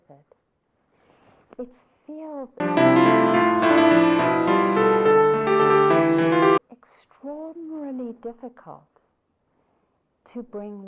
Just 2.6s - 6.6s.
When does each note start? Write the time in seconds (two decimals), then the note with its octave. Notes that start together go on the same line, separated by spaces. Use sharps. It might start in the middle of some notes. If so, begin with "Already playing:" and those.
Already playing: F3 G3 D4
2.77 C3 E4
2.96 F4
3.05 A3 E4
3.26 E4
3.34 A2 F4
3.62 A2 E4
3.71 D4
3.77 E4
3.91 F3 D4
4.19 B2 E4
4.47 G3 F4
4.76 B2 A4
5.05 D3 A4
5.34 A3
5.47 G4
5.60 D3 A4
5.70 G4
5.90 E3 E4
6.18 E3
6.32 F4
6.42 G4